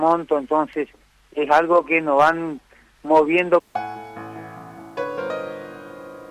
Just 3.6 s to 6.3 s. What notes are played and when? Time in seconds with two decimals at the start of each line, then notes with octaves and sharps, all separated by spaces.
3.75 A2 F#5 G#5
3.96 A2
4.16 A1
4.36 E3
4.56 A1
4.77 A1
4.97 D3 B4 C#5
5.18 G1 A#4 C5
5.30 D#5